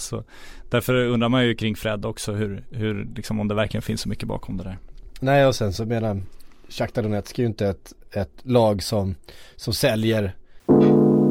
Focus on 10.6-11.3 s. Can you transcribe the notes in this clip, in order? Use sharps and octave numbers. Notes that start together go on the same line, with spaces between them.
D3 G#3 B3 F4